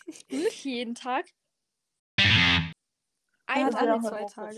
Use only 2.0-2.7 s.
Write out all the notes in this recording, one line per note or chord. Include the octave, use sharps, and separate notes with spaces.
G3
G2
A2
F2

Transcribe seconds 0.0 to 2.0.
Nicht jeden Tag.